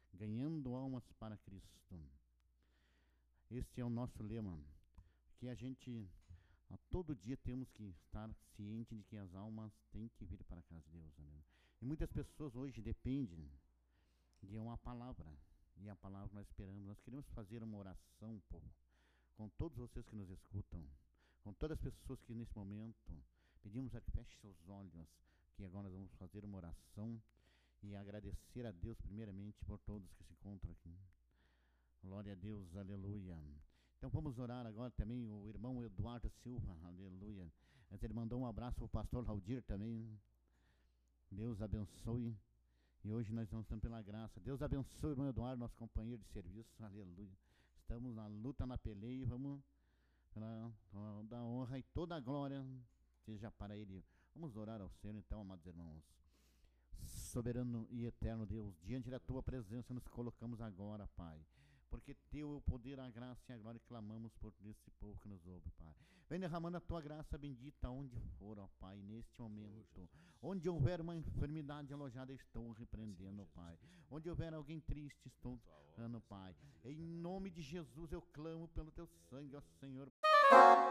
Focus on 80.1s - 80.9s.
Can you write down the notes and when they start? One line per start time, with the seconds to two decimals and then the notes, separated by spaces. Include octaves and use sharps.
80.24 D#5
80.33 D5
80.43 C#5
80.51 A#3 C4 C#4 F#4 C5